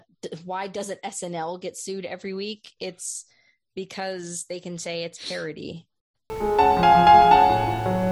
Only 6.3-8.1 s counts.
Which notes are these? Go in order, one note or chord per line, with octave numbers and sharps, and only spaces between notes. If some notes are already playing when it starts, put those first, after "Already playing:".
Already playing: A4
G#3
C#4 F#5 A5
F3
F5 G#5
F3
F5 G#5
G#3
G#5
C#4 F#5 A5
A2
A2
F#3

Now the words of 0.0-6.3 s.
why doesn't SNL get sued every week? It's because they can say it's parody.